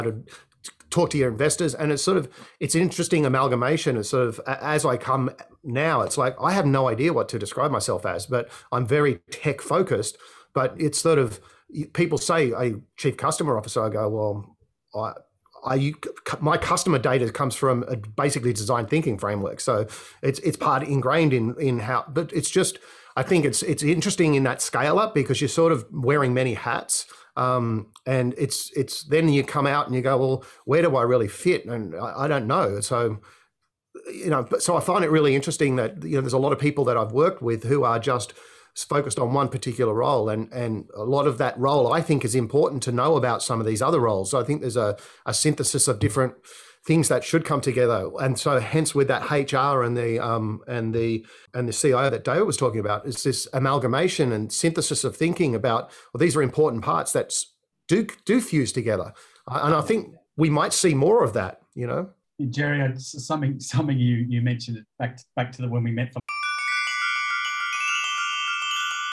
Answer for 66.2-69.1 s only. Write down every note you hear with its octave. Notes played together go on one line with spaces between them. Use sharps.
D6 D7
F#6 D7
D6 C#7
B6
F#6 C7
D6 F#7
F6
D6
F6
D6 F#7
F6
D6 D#7
E7
F6 F7
F#7
D6 G7
F6
D6
F6
D6 G7
F#7
F#6 G7
D6 F#7